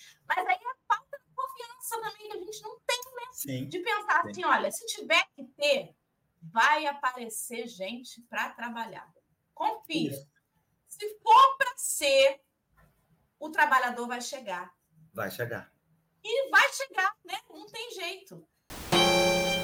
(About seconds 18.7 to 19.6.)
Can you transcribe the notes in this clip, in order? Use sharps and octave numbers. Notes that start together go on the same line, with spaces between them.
F3 F#3 G#3 A3 G5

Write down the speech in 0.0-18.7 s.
Mas aí é falta de confiança também que a gente não tem, né? Sim. De pensar Sim. assim, olha, se tiver que ter, vai aparecer gente para trabalhar. Confia. Isso. Se for para ser, o trabalhador vai chegar. Vai chegar. E vai chegar, né? Não tem jeito.